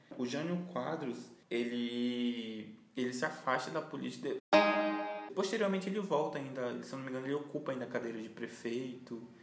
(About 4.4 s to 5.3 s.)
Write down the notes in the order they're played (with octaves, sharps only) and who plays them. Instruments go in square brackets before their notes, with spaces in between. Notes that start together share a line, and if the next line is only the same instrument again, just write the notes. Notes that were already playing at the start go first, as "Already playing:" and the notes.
[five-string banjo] G#3 D#4 G#4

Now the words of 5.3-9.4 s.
Posteriormente ele volta ainda, se não me engano, ele ocupa ainda a cadeira de prefeito,